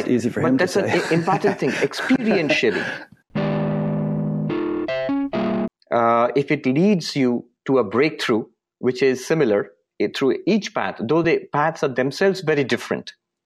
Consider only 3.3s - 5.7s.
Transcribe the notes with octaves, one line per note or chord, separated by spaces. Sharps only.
D#3 G#3 B3 G4 D5
D#4 F4 A4
C5 E5
C#4
G3 A#3 F4 G#4 E5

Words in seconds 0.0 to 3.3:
it's easy for but him But that's an important thing. Experientially,